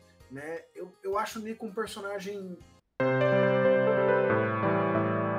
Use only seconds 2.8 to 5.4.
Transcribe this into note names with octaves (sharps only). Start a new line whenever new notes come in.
C3 C5
D5
G3
C5
C3 C5
A4
G3
B4
A2
E3 G3 D5
A2 E5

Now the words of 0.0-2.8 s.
Né? Eu, eu acho o Nico um personagem